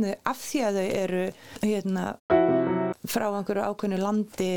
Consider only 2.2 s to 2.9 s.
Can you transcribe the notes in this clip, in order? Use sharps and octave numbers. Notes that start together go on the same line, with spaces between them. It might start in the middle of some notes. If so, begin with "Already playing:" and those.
F3 E4 F#4
C3
F#3